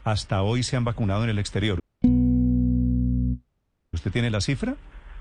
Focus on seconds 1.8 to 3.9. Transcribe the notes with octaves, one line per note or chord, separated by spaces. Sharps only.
B1 B3